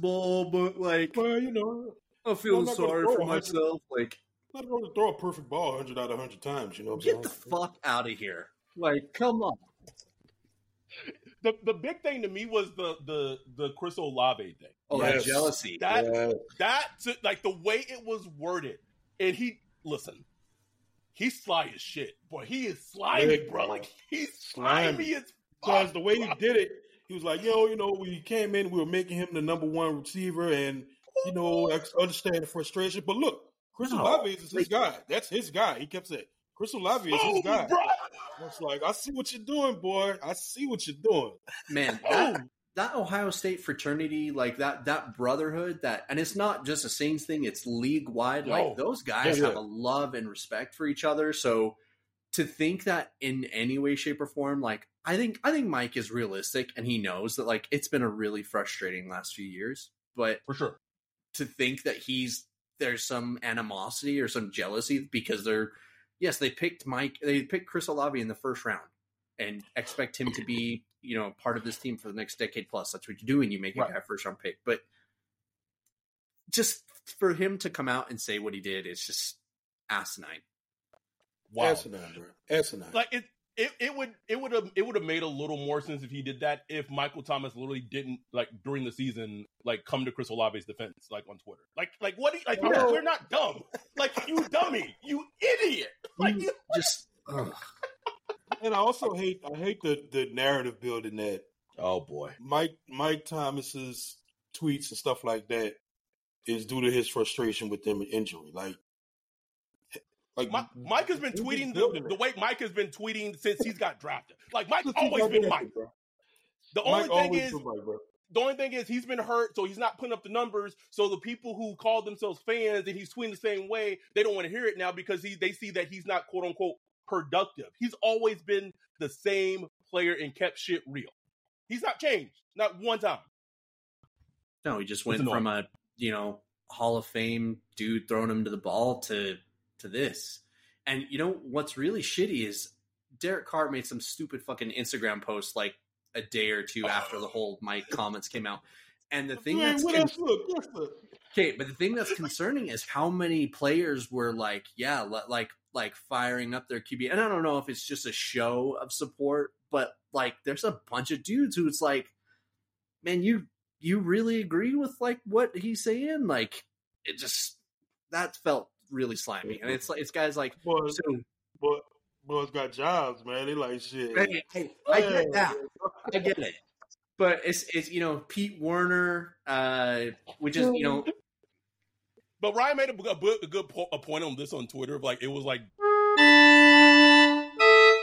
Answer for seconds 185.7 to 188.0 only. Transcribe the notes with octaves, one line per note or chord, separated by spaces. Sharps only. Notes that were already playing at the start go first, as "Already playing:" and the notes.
G#4
D4 A5 B5 A6
A4 E5 D#6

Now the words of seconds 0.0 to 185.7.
ball, but like Well, you know, I'm feeling I'm sorry for a hundred- myself. Like, not going to throw a perfect ball 100 out of 100 times, you know what get the fuck out of here. Like, come on. The the big thing to me was the the the Chris Olave thing. Oh, Yes. that jealousy. That Yeah. that like the way it was worded, and he listen, he's sly as shit, boy. He is slimy, Big, bro. bro. Like he's slimy, Slimy. as Because fuck, the way he did it, he was like, yo, you know, we came in, we were making him the number one receiver, and, you know, I understand the frustration. But look, Chris No. Olave is his Like- guy. That's his guy. He kept saying, Chris Olave is his guy. bro. I was like, I see what you're doing, boy. I see what you're doing. Man, that, that Ohio State fraternity, like that that brotherhood, that and it's not just a Saints thing, it's league wide. No. Like those guys Yeah, have yeah. a love and respect for each other. So to think that in any way, shape, or form, like I think I think Mike is realistic and he knows that like it's been a really frustrating last few years. But for sure. to think that he's there's some animosity or some jealousy because they're yes they picked Mike they picked Chris Olave in the first round and expect him to be you know part of this team for the next decade plus. That's what you do when you make a Right. guy first round pick. But just for him to come out and say what he did is just asinine. Wow. Asinine, bro. Asinine. Like it. It, it would it would have it would have made a little more sense if he did that if Michael Thomas literally didn't like during the season like come to Chris Olave's defense like on Twitter. Like like what do you, like No. we're not dumb. Like you dummy. You idiot. Like you, Just and I also hate I hate the, the narrative building that oh boy. Mike Mike Thomas's tweets and stuff like that is due to his frustration with them and injury. Like, like Mi- Mike has been tweeting the, the way Mike has been tweeting since he's got drafted. Like Mike's Since always been Mike. bro. The Mike only thing is Mike, bro. the only thing is he's been hurt, so he's not putting up the numbers. So the people who call themselves fans and he's tweeting the same way, they don't want to hear it now because he they see that he's not quote unquote productive. He's always been the same player and kept shit real. He's not changed, not one time. no, he just went from a you know Hall of Fame dude throwing him to the ball to to this. And you know what's really shitty is Derek Carr made some stupid fucking Instagram post like a day or two after the whole Mike comments came out. And the thing Man, that's con- else? Look, yes, look. okay, but the thing that's concerning is how many players were like, yeah, like like firing up their QB. And I don't know if it's just a show of support, but like there's a bunch of dudes who it's like, man, you you really agree with like what he's saying? Like it just that felt really slimy. And it's like it's guys like Boys, so boy, boys got jobs, man. They like shit. hey, hey, I get that. I get it. But it's it's you know Pete Werner, uh, which is you know But Ryan made a, a, a good po- a point on this on Twitter of like it was like